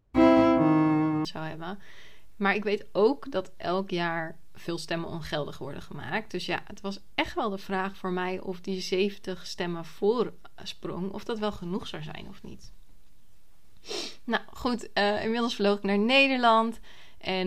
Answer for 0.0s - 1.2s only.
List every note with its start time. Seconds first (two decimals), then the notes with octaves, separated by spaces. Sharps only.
0.16 C4 E4
0.57 D#3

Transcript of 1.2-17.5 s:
zou hebben. Maar ik weet ook dat elk jaar veel stemmen ongeldig worden gemaakt. Dus ja, het was echt wel de vraag voor mij of die 70 stemmen voorsprong, of dat wel genoeg zou zijn of niet. Nou goed, uh, inmiddels vloog ik naar Nederland. En